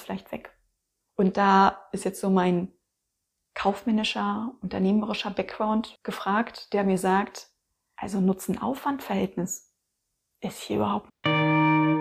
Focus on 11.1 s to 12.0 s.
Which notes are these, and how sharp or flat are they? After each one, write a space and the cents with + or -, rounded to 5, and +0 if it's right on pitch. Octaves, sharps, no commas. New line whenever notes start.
D#3 +0 D5 +0